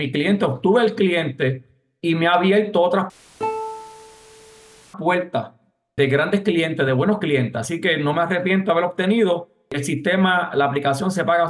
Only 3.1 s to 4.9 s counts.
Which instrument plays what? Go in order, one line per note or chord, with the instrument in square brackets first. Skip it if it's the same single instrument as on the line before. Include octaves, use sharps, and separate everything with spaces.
[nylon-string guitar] A4 A5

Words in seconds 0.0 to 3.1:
mi cliente, obtuve el cliente y me ha abierto otras